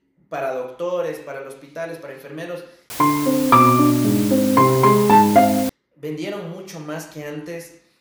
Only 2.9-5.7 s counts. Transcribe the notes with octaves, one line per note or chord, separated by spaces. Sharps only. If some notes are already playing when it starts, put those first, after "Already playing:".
D3 C6
C4
B2 D6
D4
G#2
C4
C3 C6
G#3 C6
G#2 A5
C4 F5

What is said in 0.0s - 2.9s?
para doctores, para hospitales, para enfermeros,